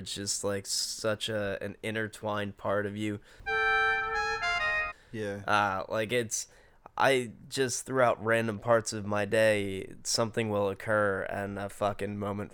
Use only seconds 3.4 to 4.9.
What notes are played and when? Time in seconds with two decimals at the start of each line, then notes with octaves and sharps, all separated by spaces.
3.47 A4 G5
4.14 G#5
4.42 F5 C6
4.60 D#5